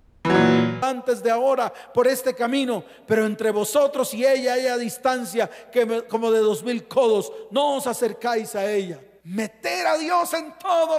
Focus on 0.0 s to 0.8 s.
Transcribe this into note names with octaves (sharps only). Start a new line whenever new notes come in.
A#2 E3 F#3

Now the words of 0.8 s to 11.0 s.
antes de ahora por este camino, pero entre vosotros y ella hay a distancia que como de dos mil codos, no os acercáis a ella meter a Dios en todo